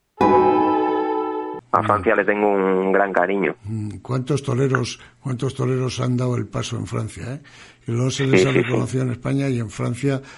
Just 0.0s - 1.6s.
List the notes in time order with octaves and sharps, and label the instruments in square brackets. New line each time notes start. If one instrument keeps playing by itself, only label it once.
[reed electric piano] D#4 F#4 [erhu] A4 [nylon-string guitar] B4 [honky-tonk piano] G5 G#5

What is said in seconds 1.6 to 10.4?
A mm. Francia le tengo un gran cariño. Mm, ¿Cuántos toreros, cuántos toreros han dado el paso en Francia? Eh? Y luego se les ha reconocido en España y en Francia